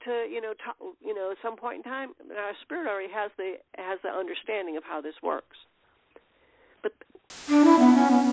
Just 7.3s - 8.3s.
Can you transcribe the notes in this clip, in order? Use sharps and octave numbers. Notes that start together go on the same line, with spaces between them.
D4
E4
B3
C#4
B3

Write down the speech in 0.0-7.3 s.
to, you know, talk, you know, at some point in time, our spirit already has the has the understanding of how this works. But